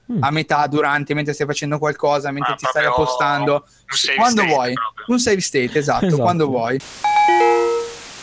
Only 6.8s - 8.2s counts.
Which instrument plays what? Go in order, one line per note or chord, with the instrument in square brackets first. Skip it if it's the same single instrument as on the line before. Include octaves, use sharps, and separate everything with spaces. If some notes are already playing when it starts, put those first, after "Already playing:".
[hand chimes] G#5
G#5
F4
A#4